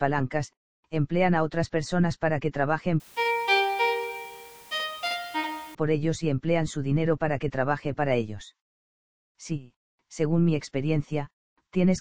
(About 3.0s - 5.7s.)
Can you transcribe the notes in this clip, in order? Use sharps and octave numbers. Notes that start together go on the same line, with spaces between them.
A#4
G4
A#4
D#5
F5
D#4